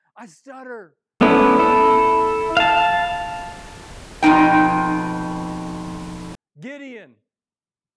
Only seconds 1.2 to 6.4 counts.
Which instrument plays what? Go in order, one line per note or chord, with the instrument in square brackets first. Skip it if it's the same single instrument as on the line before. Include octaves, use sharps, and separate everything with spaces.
[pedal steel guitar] A3 B3 C#4 D4 E4
E4 A4
F5 A5
[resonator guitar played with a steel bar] F2 B2 D#4 G5